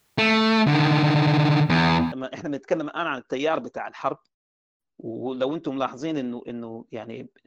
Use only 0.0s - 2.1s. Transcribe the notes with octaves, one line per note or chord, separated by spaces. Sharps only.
A3
D3 D#3
E2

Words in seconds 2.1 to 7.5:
إحنا بنتكلم الآن عن التيار بتاع الحرب. ولو أنتم ملاحظين انه إنه يعني